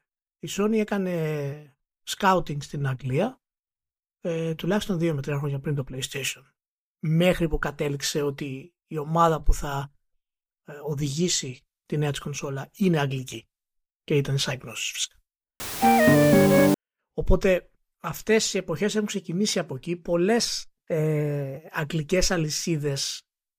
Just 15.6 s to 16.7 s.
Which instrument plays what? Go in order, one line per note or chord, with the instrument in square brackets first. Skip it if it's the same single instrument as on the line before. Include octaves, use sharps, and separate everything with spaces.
[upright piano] A#3 [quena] G5
[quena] D#5
[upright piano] D3
[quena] D5
[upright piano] G3 [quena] C#5
[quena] C#5
[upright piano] D4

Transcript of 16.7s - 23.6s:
Οπότε αυτές οι εποχές έχουν ξεκινήσει από εκεί. Πολλές ε, αγγλικές αλυσίδες